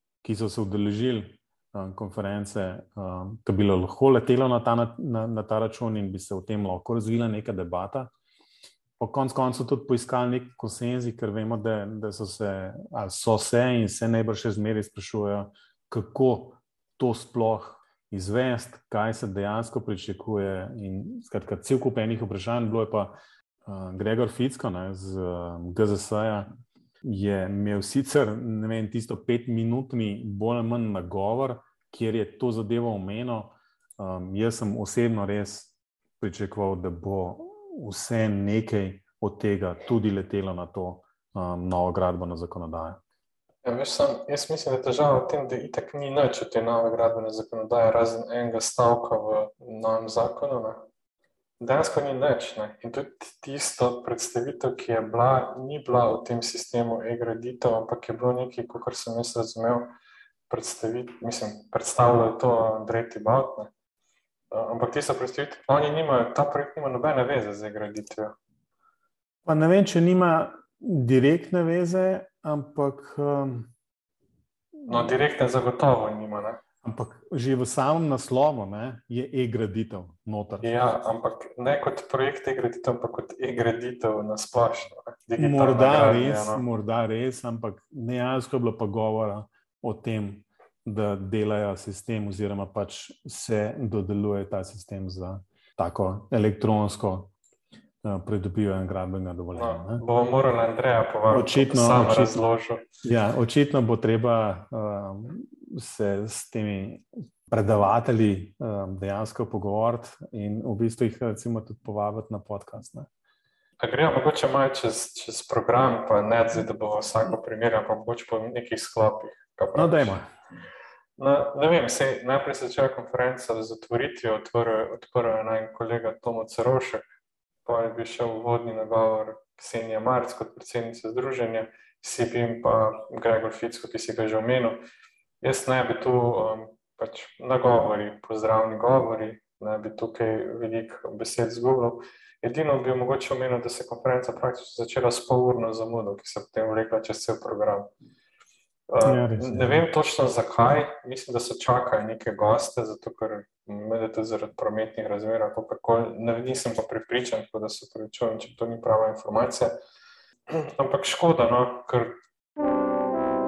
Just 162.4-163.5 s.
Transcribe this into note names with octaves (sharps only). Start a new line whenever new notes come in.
B2 G3 C4 D4
E4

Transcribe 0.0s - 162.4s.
ki so se udeležili um, konference, um, ki bi lahko letelo na ta, na, na ta račun in bi se o tem lahko razvila neka debata. Po koncu koncev tudi poiskali nek konsenzi, ker vemo, da, da so, se, so se in se najbrž še zmeraj sprašujejo, kako to sploh izvesti, kaj se dejansko pričakuje. In skratka, cel kup enih vprašanj, bilo je pa uh, Gregor Ficko ne, z uh, GZS-a. Je imel sicer vem, tisto petminutni, bolj ali manj nagovor, kjer je to zadevo omenil. Um, jaz sem osebno res pričakoval, da bo vse nekaj od tega tudi letelo na to um, novo gradbeno zakonodajo. Ja, veš, sam, jaz mislim, da je težava v tem, da itak ni nič od te nove gradbene zakonodaje, razen enega stavka v novem zakonu. Ne. Dejansko ni nič. Ne. In tudi tisto predstavitev, ki je bila, ni bila v tem sistemu e-graditev, ampak je bilo nekaj, kot sem jaz razumel, mislim, predstavljalo to Andrej Tibaut. Ampak ti so predstavitve, oni nimajo, ta projekt nima nobene veze z e-graditvijo. Pa ne vem, če nima direktne veze, ampak. Um, no, direktne zagotovo nima. Ne? Ampak že v samem naslovu ne, je e-graditev noter. Ja, ampak ne kot projekt e-graditev, ampak kot e-graditev na splošno. Morda res, no. morda res, ampak dejansko je bilo pa govora o tem, da delajo sistem, oziroma pač se dodeluje ta sistem za tako elektronsko Eh, pridobivajo gradbenega dovoljenja. No, bomo morali Andreja povabiti, da se bo razložil. Ja, očitno bo treba um, se s temi predavatelji um, dejansko pogovoriti in v bistvu jih recimo, tudi povabiti na podcast. Ne. Gremo mogoče malo čez, čez program, pa ne zdaj, da bo vsako primerjal, pa mogoče po nekih sklopih. No, dajmo. No, ne vem, se, najprej se začela konferenca z otvoritvijo, odprl je naj kolega Tomo Cerošek, pa je bil še uvodni nagovor Ksenija Marc kot predsednica združenja, Sibim pa Gregor Ficko, ki si ga že omenil. Jaz ne bi tu um, pač nagovori, pozdravni govori, ne bi tukaj veliko besed zgubil. Edino bi mogoče omenil, da se je konferenca praktično začela s polurno zamudo, ki se je potem vlekla čez cel program. Uh, ja, ne vem točno zakaj, mislim, da so čakali neke goste, zato ker Mene tudi zaradi prometnih razmer, ne, nisem pa pripričan, da se prečujem, če to ni prava informacija. Ampak škoda, no, ker